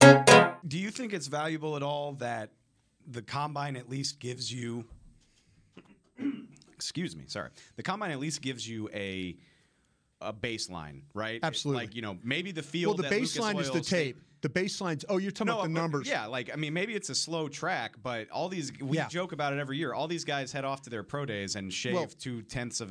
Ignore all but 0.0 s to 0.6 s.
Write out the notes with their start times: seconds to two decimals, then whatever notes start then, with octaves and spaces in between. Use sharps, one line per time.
0.01 C#3 C#4
0.27 G#3 B3
0.31 F3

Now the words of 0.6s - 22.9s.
Do you think it's valuable at all that the combine at least gives you? Excuse me, sorry. The combine at least gives you a a baseline, right? Absolutely. Like you know, maybe the field. Well, the that Lucas baseline is the State- tape. The baseline's oh, you're talking about the but- numbers. Yeah, like I mean, maybe it's a slow track, but all these we Yeah. joke about it every year. All these guys head off to their pro days and shave Well, two tenths of